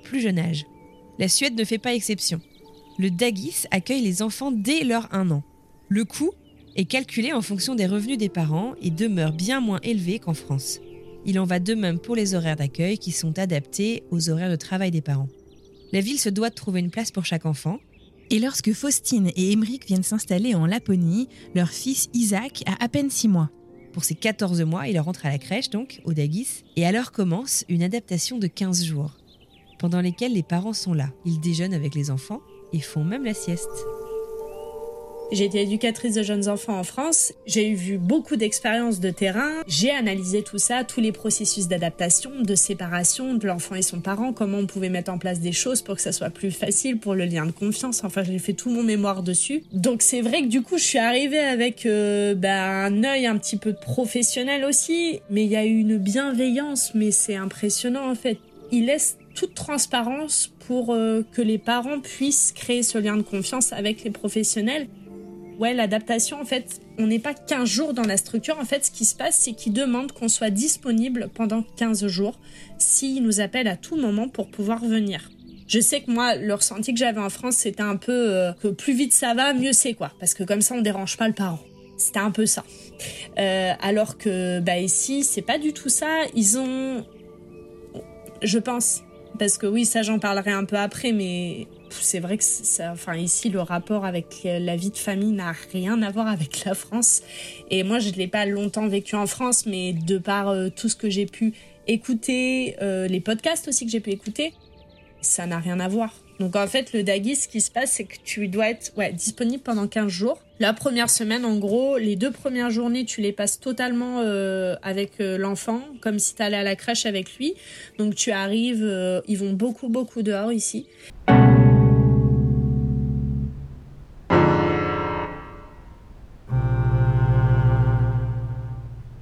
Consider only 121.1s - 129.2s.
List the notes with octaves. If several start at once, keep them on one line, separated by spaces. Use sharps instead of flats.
C#2 B2 G3 A3 C#4 F#5
F2 G#2 D3 F3
A#1 C3